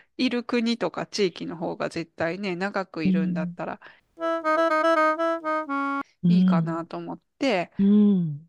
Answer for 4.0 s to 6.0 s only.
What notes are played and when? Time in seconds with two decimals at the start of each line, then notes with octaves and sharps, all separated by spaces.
4.20 E4
4.44 D#4
4.57 E4
4.71 D#4
4.84 E4
4.96 D#4
5.17 E4
5.43 D#4
5.67 C#4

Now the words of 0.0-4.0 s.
いる国とか地域の方が絶対ね、長くいるんだったら